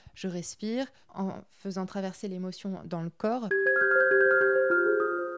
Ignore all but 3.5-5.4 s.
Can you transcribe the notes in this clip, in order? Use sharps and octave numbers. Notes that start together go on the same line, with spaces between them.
G4 G#6
C5 G#6
F6
G4 G6
F6
C5 G6
G4 G#6
G6
C5
F6
G4 G6
C5
F4 F6
G#4 C5
F4 D#6
G#4 C5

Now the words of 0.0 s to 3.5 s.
Je respire en faisant traverser l'émotion dans le corps.